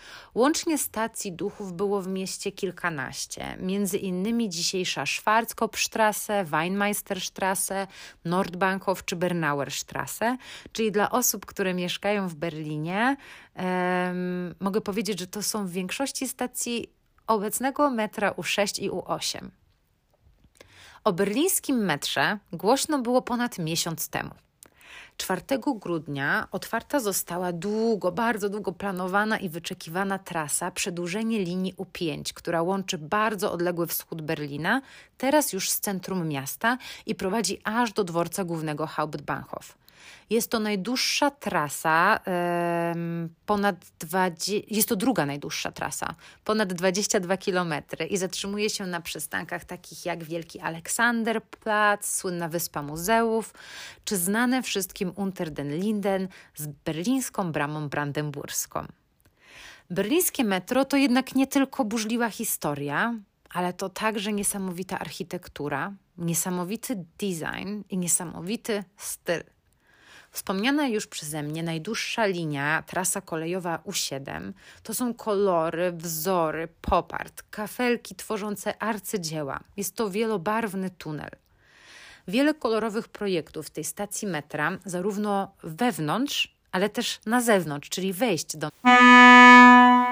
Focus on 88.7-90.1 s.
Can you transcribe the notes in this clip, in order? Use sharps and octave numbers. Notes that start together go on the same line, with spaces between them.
B3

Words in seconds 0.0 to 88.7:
Łącznie stacji duchów było w mieście kilkanaście, między innymi dzisiejsza Schwarzkopfstrasse, Weinmeisterstrasse, Nordbankhof czy Bernauerstrasse, czyli dla osób, które mieszkają w Berlinie, um, mogę powiedzieć, że to są w większości stacji obecnego metra U6 i U8. O berlińskim metrze głośno było ponad miesiąc temu. 4 grudnia otwarta została długo, bardzo długo planowana i wyczekiwana trasa przedłużenie linii U5, która łączy bardzo odległy wschód Berlina, teraz już z centrum miasta i prowadzi aż do dworca głównego Hauptbahnhof. Jest to najdłuższa trasa, ponad 20, jest to druga najdłuższa trasa, ponad 22 km i zatrzymuje się na przystankach takich jak Wielki Aleksanderplatz, słynna Wyspa Muzeów, czy znane wszystkim Unter den Linden z berlińską bramą brandenburską. Berlińskie metro to jednak nie tylko burzliwa historia, ale to także niesamowita architektura, niesamowity design i niesamowity styl. Wspomniana już przeze mnie najdłuższa linia, trasa kolejowa U7, to są kolory, wzory, popart, kafelki tworzące arcydzieła. Jest to wielobarwny tunel. Wiele kolorowych projektów tej stacji metra, zarówno wewnątrz, ale też na zewnątrz, czyli wejść do